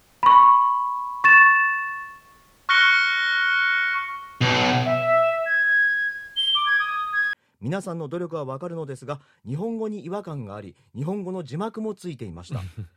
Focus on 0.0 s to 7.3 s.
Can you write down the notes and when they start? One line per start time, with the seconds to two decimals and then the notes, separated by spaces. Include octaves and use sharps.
0.23 B5 C#6
1.24 C#6 A6 E7
2.69 C#6 F6 F#6 A#6 C#7 G7
4.42 B1
4.85 E5
5.46 G#6
6.37 G7
6.55 D6
6.66 G#6
6.79 D#6
7.13 G#6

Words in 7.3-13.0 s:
皆さんの努力はわかるのですが日本語に違和感があり日本語の字幕もついていました。